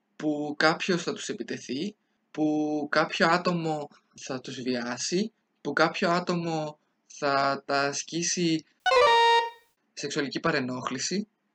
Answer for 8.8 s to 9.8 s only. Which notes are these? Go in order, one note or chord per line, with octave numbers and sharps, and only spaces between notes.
F#5
C5
B4
D5
A#4